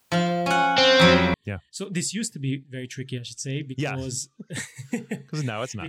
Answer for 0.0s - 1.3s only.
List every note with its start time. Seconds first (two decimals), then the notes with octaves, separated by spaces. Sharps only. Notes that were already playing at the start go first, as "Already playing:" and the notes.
0.12 F3 F5
0.46 C#4 F#5
0.78 C4
1.00 F2 F#3 G3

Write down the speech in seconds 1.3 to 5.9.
Yeah. So this used to be very tricky, I should say, because Because now it's not.